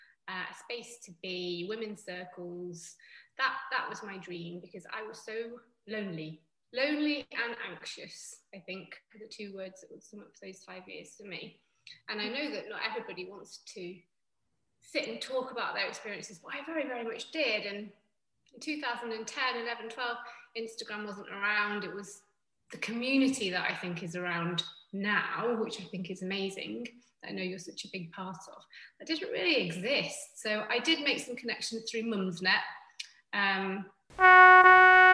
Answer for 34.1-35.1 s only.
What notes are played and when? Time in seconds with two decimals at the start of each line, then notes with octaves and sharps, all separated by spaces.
34.21 F#4
34.64 F#4